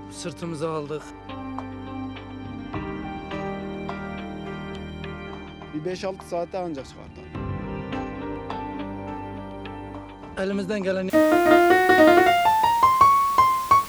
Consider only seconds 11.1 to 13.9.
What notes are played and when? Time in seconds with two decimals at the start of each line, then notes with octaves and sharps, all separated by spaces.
11.13 D#4
11.32 F4
11.46 D#4
11.51 F4
11.70 F#4
11.89 F#4
11.98 D#4
12.07 F4
12.17 F#4
12.26 F5
12.45 A5
12.63 A#5
12.83 C6
13.01 C#6
13.38 C6
13.71 C#6